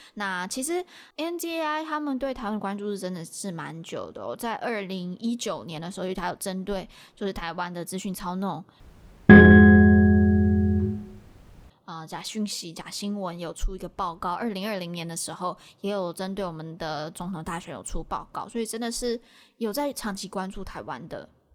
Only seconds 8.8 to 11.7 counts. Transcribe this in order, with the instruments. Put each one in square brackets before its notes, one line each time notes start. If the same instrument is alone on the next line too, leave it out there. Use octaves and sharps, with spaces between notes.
[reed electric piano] F2 G#2 G#3 F#4 G#6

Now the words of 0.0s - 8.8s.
那其实 NDI 他们对台湾的关注是真的是蛮久的哦，在二零一九年的时候，他有针对就是台湾的资讯操弄。